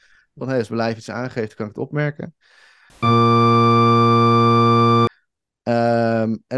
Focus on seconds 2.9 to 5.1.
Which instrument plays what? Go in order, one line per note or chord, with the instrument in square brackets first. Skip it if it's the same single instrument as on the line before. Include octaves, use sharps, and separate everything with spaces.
[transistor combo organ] A#2 D6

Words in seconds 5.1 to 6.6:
Ehm, en